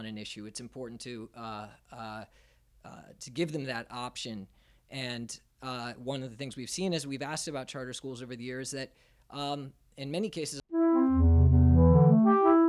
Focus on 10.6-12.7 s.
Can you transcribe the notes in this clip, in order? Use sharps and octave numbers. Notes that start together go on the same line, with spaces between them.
E4
C4
E2
C3
E2
E3
D3
A3
G4
E4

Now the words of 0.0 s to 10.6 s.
an issue. It's important to uh, uh uh, to give them that option. And uh, one of the things we've seen as we've asked about charter schools over the years that um, in many cases